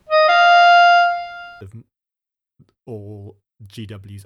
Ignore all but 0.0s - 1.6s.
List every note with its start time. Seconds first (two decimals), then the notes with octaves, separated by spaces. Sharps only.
0.09 D#5
0.28 F5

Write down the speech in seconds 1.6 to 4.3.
of all GW's